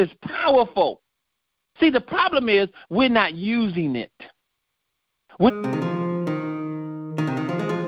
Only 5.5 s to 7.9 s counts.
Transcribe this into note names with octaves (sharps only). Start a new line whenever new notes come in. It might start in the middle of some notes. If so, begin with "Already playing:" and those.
Already playing: G#3
C3
D#3
F3
D#3
D#3
C3
D#3
F3
G#3
F3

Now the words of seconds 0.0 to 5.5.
is powerful. See, the problem is we're not using it. We're